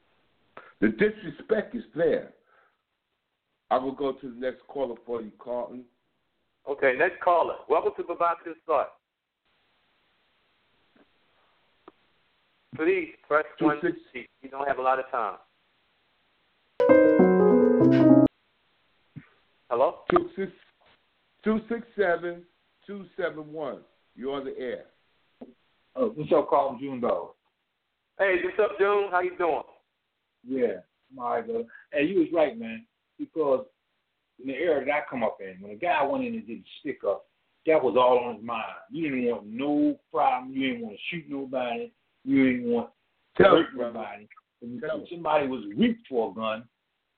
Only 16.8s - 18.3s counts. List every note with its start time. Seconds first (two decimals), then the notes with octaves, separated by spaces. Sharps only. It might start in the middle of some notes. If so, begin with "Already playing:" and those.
Already playing: B4 C#5
16.89 D#4 C5
17.04 A#4
17.19 F#3
17.40 G#4
17.50 B3
17.60 A4
17.80 C3 E4
18.00 D#4
18.09 C#4